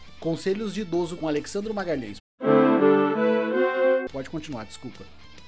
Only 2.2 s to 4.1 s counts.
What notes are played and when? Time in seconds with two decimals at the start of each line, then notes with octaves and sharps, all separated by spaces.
2.43 D3 A3 C4 E4
2.80 G3 D4 A4
3.16 A3 E4 B4
3.54 C4 F#4 C5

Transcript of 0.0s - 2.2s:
Conselhos de idoso com Alexandre Magalhães.